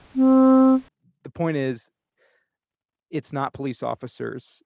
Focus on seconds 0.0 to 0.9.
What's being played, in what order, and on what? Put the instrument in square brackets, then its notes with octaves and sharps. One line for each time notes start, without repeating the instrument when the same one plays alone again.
[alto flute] C4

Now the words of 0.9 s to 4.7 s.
the point is, it's not police officers.